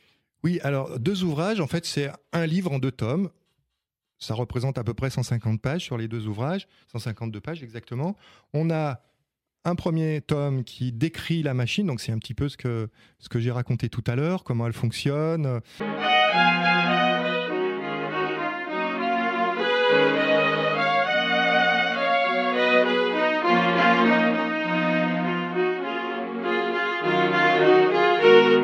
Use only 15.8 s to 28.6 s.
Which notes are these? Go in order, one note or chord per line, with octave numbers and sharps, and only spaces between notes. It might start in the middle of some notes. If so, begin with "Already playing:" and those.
Already playing: D#3 G#3 C#4
D#5 F#5
F3 B3 F5 G#5
F5 G#5
D#5 F#5
B4 D#5
D#3 G#3 C#4 D#4 F#4
F4 G#4
D#4 F#4
F4
F#3 A#3 C#4 D#4
F4
G#4 B4
D#3 G#3 C#4
B4 D#5
C#5 F5
F3 A#3 C#4 D#5 F#5
C#5 F5
F#3 B3
B4 D#5
G#4 B4
D#4
F3 A#3 C#4 F4
F4
D#4
D#4
F3 B3
F4
D#4 F#4
F#3 A#3 C#4 F4 G#4
F4 G#4
F4 G#4
D#3 F#3 C#4 F4
F4
D#4 F#4
F4 G#4
D#3 G#3 B3 F#4 A#4